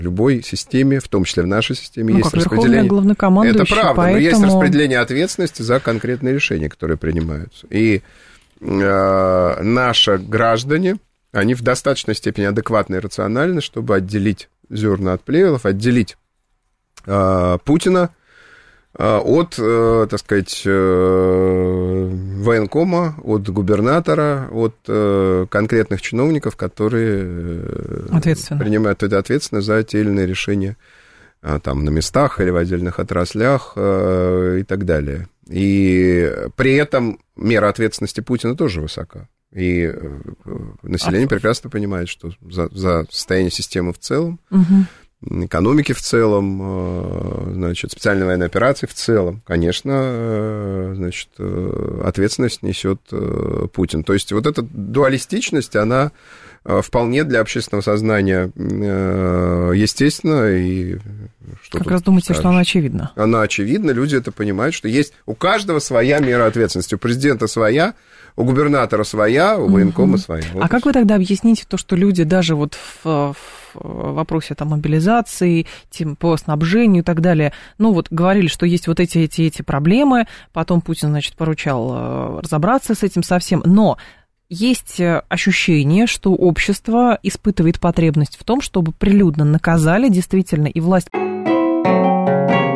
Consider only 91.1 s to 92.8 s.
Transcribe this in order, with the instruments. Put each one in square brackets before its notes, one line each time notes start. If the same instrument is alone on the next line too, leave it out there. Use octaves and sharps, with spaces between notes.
[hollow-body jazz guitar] G#2 F#4 G#4
[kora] B3 E5 [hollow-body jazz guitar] E4 C5
[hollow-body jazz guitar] F#2 A3 C4 [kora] F#3
[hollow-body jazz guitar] G5
[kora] C#3
[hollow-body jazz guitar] E2 C3 F3 [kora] A#3 G4 C#5